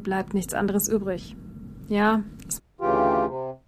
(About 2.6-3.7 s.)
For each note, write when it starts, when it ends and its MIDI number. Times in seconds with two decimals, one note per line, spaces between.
2.81 3.25 38
2.81 3.25 49
2.81 3.25 52
2.81 3.25 65
2.81 3.25 67
3.26 3.50 48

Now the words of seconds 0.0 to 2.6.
bleibt nichts anderes übrig. Ja, es